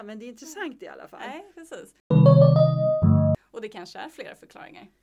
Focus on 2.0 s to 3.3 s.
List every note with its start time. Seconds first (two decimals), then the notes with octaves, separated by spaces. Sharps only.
2.10 C3 D#3 G3 B3 B4
2.26 C#5
2.41 D5
2.56 D#5
3.02 G2 D3 F3 A3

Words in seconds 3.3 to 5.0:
Och det kanske är flera förklaringar.